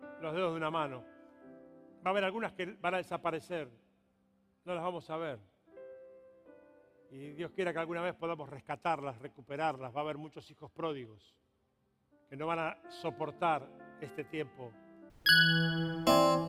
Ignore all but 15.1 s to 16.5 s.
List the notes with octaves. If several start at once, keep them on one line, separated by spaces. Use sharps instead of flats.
E3 F#6 G#6
C4 E4 D5 G#5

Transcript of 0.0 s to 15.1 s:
los dedos de una mano. Va a haber algunas que van a desaparecer, no las vamos a ver. Y Dios quiera que alguna vez podamos rescatarlas, recuperarlas. Va a haber muchos hijos pródigos que no van a soportar este tiempo